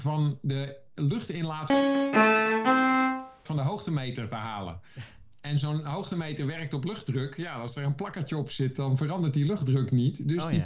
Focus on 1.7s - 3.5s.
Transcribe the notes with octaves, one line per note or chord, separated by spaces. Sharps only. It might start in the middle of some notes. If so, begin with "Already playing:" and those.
Already playing: C#4
A3
C4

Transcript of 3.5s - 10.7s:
van de hoogtemeter te halen. En zo'n hoogtemeter werkt op luchtdruk. Ja, als er een plakkertje op zit, dan verandert die luchtdruk niet. Dus Oh, die ja.